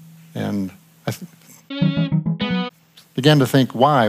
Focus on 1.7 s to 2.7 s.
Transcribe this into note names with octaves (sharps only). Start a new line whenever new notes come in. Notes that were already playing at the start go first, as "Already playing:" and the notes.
Already playing: C#4
D#3 F#3
E3 G#3
D#3 F#3
E3 G#3
G#3 B3
F#3